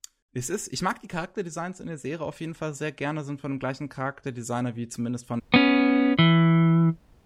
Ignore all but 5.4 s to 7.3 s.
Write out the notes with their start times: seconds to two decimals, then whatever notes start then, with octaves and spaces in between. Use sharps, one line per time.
5.54 B3 C#4
6.19 E3